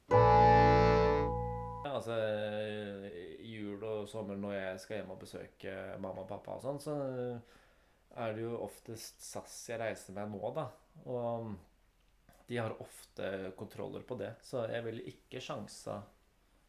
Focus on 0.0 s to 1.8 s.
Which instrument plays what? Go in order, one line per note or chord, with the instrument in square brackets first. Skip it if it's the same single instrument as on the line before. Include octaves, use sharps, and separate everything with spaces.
[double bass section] A#1 [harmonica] D3 A3 D4 [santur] B4 G#5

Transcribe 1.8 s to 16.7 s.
Altså eh, i jul og sommer når jeg skal hjem og besøke mamma og pappa og sånn, så er det jo oftest SAS jeg reiser med nå, da. Og de har ofte kontroller på det, så jeg ville ikke sjansa